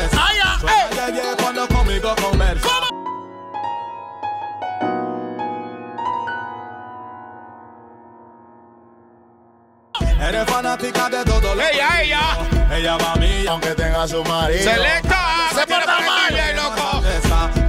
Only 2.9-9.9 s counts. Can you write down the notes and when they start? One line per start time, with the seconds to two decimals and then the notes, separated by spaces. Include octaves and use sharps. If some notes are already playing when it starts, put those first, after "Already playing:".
Already playing: F#3 C#4 E4 A#5
3.06 B5
3.54 G#5
3.64 A#5
4.23 G#5
4.41 G#5
4.62 F#5
4.81 A#2 F#3 B3 D#4 F#5
5.39 G#5
5.98 A#5
6.05 B5
6.13 A#5
6.27 F#6